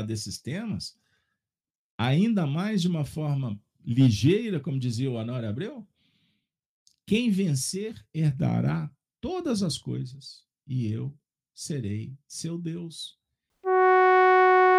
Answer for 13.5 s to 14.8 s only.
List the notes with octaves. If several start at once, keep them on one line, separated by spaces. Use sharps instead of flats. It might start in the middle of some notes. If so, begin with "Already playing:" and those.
F#4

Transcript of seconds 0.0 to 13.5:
desses temas? Ainda mais de uma forma ligeira, como dizia o Honório Abreu? Quem vencer herdará todas as coisas, e eu serei seu Deus,